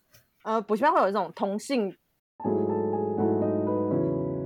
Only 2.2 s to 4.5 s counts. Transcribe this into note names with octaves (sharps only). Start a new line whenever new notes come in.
A5
G#2 F#3 A3 E4 G#4 G#5
A4 A5
G#4 G#5
G#2 F#3 A3 E4 F#4 F#5
D#4 D#5
B4
E2 C#3 F#3 C#4 E4